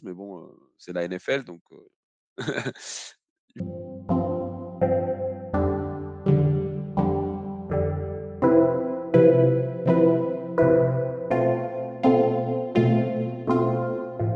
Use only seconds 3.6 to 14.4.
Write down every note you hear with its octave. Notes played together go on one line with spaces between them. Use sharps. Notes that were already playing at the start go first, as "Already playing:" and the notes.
Already playing: G2 F3 C4
G2 F3 C4
G2 F3 C4
F2 D3 G3
F2 D3 G3
F2 D3 G3
F2 D3 G3
C3 F3 C4 E4 B4
C3 F3 C4 E4 B4
C3 F3 C4 E4 B4
C3 F3 C4 E4 B4
B2 A3 C4 F4
B2 A3 C4 F4
B2 A3 C4 F4
B2 A3 C4 F4
A2 F3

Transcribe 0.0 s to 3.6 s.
mais bon, c'est la NFL, donc il